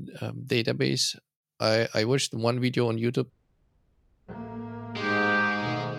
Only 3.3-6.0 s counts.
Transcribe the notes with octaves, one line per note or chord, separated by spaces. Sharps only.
A1 A3 A#3
G#2 G#3 G4
B2 D#3 A3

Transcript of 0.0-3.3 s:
um, database, I, I watched one video on YouTube.